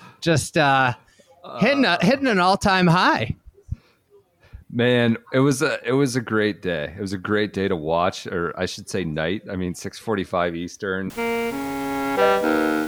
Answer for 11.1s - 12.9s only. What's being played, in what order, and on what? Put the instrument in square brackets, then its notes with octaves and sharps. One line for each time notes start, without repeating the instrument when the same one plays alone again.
[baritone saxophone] A#3
C#3
[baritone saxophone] G3 [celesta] B4 D#5
[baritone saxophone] D#2